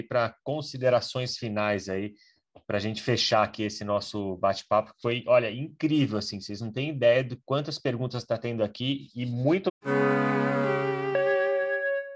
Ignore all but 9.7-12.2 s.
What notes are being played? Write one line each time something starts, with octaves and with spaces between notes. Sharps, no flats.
C#3 G#3 B3
G4
C#5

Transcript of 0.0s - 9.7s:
para considerações finais aí para a gente fechar aqui esse nosso bate-papo, foi, olha, incrível, assim, vocês não têm ideia de quantas perguntas está tendo aqui, e muito